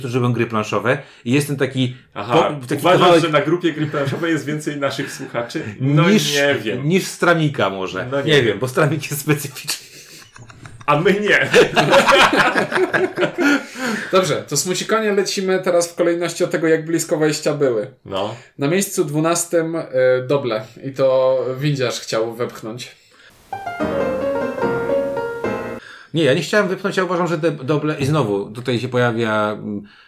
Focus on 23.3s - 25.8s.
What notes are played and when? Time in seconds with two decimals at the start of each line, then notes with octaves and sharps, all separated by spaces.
23.53 G5
23.66 F5
23.80 F1 D#2 D#3 G3 A#3 D#4 D#5
23.92 C#5
24.00 C4 C5
24.21 C#4 C#5
24.35 A#4
24.41 C4 C5
24.58 C5
24.62 C#2 C3 F3 A#3 A#4
24.89 C#4 C#5
25.17 A#4
25.44 A#1 A#2 G#3 C4 C5